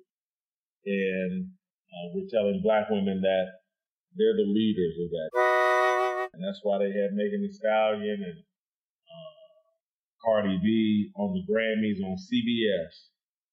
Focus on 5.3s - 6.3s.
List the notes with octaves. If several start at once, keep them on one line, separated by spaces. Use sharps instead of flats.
F#4 B4 D#5 D6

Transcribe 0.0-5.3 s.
And uh, we're telling black women that they're the leaders of that.